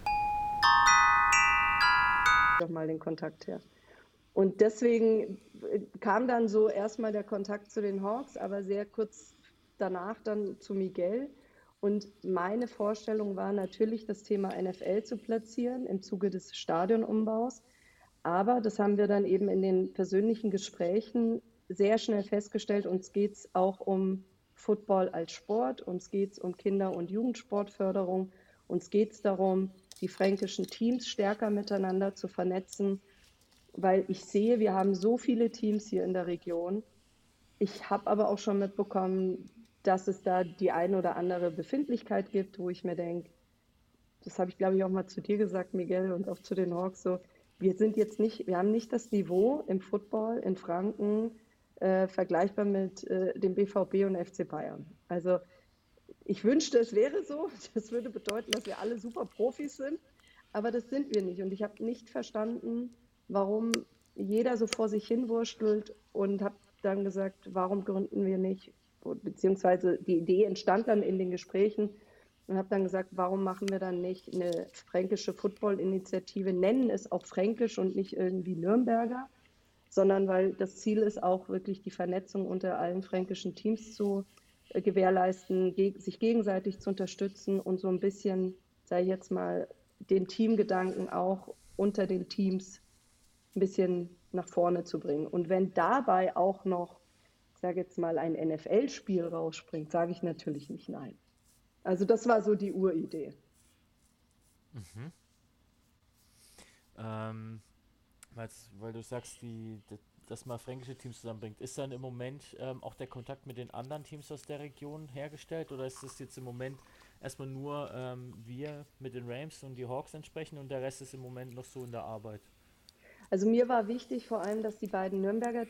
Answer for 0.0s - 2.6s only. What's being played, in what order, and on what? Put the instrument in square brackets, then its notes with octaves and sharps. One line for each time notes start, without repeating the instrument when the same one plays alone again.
[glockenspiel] G#5
A#5 C6 C#6 D#6 G6 A6
D#6 F#6 B6 D#7
B6 D7 E7 F7
B5 F6 G#6
D#6 F#6 C#7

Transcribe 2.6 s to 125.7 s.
doch mal den Kontakt her. Und deswegen äh, kam dann so erstmal der Kontakt zu den Hawks, aber sehr kurz danach dann zu Miguel. Und meine Vorstellung war natürlich, das Thema NFL zu platzieren im Zuge des Stadionumbaus. Aber das haben wir dann eben in den persönlichen Gesprächen sehr schnell festgestellt. Uns geht es auch um Football als Sport, uns geht es um Kinder- und Jugendsportförderung, uns geht es darum, die fränkischen Teams stärker miteinander zu vernetzen, weil ich sehe, wir haben so viele Teams hier in der Region. Ich habe aber auch schon mitbekommen, dass es da die eine oder andere Befindlichkeit gibt, wo ich mir denke, das habe ich glaube ich auch mal zu dir gesagt, Miguel, und auch zu den Hawks so, wir sind jetzt nicht, wir haben nicht das Niveau im Football in Franken, äh, vergleichbar mit äh, dem BVB und FC Bayern. Also ich wünschte, es wäre so. Das würde bedeuten, dass wir alle super Profis sind, aber das sind wir nicht. Und ich habe nicht verstanden, warum jeder so vor sich hin wurschtelt und habe dann gesagt, warum gründen wir nicht, beziehungsweise die Idee entstand dann in den Gesprächen und habe dann gesagt, warum machen wir dann nicht eine fränkische Football-Initiative, nennen es auch fränkisch und nicht irgendwie Nürnberger, sondern weil das Ziel ist auch wirklich die Vernetzung unter allen fränkischen Teams zu äh, gewährleisten, ge sich gegenseitig zu unterstützen und so ein bisschen, sei jetzt mal, den Teamgedanken auch unter den Teams ein bisschen nach vorne zu bringen. Und wenn dabei auch noch, ich sage jetzt mal, ein NFL-Spiel rausspringt, sage ich natürlich nicht nein. Also das war so die Uridee. Mhm. Ähm, weil du sagst, die, dass man fränkische Teams zusammenbringt, ist dann im Moment ähm, auch der Kontakt mit den anderen Teams aus der Region hergestellt oder ist das jetzt im Moment erstmal nur ähm, wir mit den Rams und die Hawks entsprechen und der Rest ist im Moment noch so in der Arbeit? Also mir war wichtig vor allem, dass die beiden Nürnberger